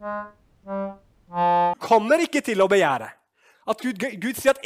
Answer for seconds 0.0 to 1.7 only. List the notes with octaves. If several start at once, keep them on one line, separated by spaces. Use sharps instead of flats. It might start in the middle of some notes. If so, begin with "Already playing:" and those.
G#3
G3
F3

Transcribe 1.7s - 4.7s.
kommer ikke til å begjære'. At Gud, Gud sier at